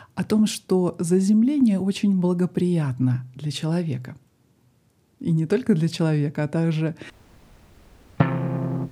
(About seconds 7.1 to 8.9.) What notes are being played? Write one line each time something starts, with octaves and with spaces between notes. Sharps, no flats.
C3 E3 F3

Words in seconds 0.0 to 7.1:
о том, что заземление очень благоприятно для человека. И не только для человека, а также